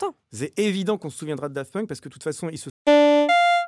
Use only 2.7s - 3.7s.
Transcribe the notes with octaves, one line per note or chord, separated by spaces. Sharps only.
D4
F5